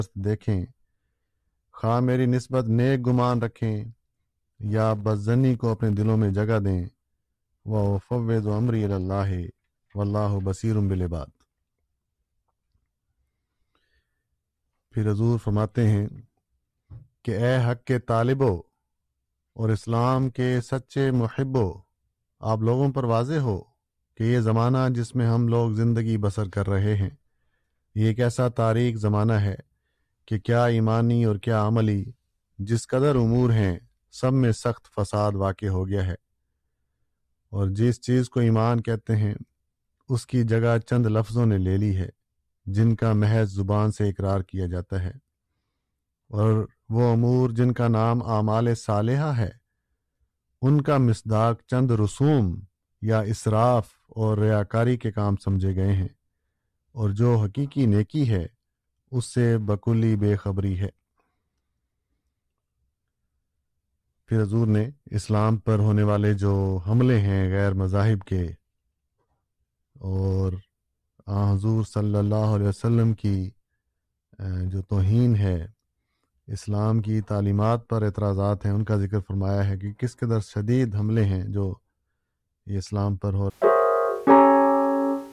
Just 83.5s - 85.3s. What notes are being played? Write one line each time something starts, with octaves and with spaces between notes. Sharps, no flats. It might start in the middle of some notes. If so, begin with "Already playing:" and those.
F#4 G#4 A#4 C5 C#5 E5
C#4 G4 A4 C#5 G#5 A#5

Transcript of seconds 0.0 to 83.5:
سے دیکھیں، خواہ میری نسبت نیک گمان رکھیں یا بزنی کو اپنے دلوں میں جگہ دیں، وہ فوض و عمری اللہ و اللہ بصیر بلباد پھر حضور فرماتے ہیں کہ اے حق کے طالبو اور اسلام کے سچے محبو، آپ لوگوں پر واضح ہو۔ کہ یہ زمانہ جس میں ہم لوگ زندگی بسر کر رہے ہیں، یہ ایک ایسا تاریخ زمانہ ہے کہ کیا ایمانی اور کیا عملی جس قدر امور ہیں، سب میں سخت فساد واقع ہو گیا ہے۔ اور جس چیز کو ایمان کہتے ہیں، اس کی جگہ چند لفظوں نے لے لی ہے، جن کا محض زبان سے اقرار کیا جاتا ہے۔ اور وہ امور جن کا نام اعمال صالحہ ہے، ان کا مصداق چند رسوم یا اسراف اور ریاکاری کے کام سمجھے گئے ہیں۔ اور جو حقیقی نیکی ہے، اس سے بکلی بے خبری ہے۔ پھر حضور نے اسلام پر ہونے والے جو حملے ہیں غیر مذاہب کے اور آ حضور صلی اللہ علیہ وسلم کی جو توہین ہے، اسلام کی تعلیمات پر اعتراضات ہیں، ان کا ذکر فرمایا ہے کہ کس قدر شدید حملے ہیں جو یہ اسلام پر ہو